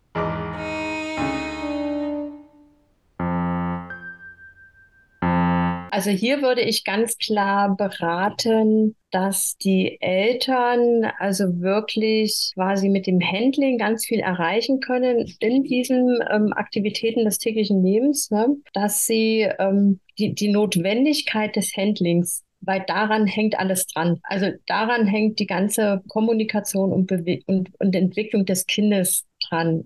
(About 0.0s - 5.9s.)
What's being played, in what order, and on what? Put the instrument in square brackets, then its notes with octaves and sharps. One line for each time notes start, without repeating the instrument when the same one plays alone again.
[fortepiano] G#1 E2 D6
[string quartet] D#4
[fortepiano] D2 C#3
[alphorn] D4
[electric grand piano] F2
G6
F2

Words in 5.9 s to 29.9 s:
Also hier würde ich ganz klar beraten, dass die Eltern also wirklich quasi mit dem Handling ganz viel erreichen können in diesen ähm, Aktivitäten des täglichen Lebens, ne? dass sie ähm, die, die Notwendigkeit des Handlings weil daran hängt alles dran. Also daran hängt die ganze Kommunikation und, Bewe und, und Entwicklung des Kindes dran.